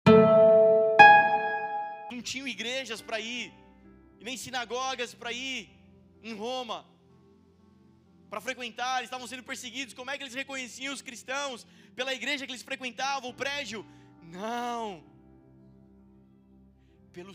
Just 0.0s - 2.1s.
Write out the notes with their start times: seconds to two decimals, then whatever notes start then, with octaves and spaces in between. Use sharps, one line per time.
0.06 A3
0.99 G#5